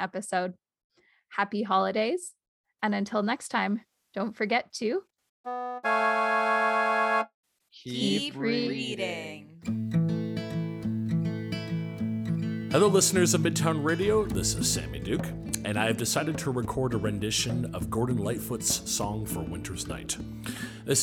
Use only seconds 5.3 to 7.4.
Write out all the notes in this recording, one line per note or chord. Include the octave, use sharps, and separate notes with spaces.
B3
A3 C#5 F5 G#5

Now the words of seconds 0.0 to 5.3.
episode. Happy holidays. And until next time, don't forget to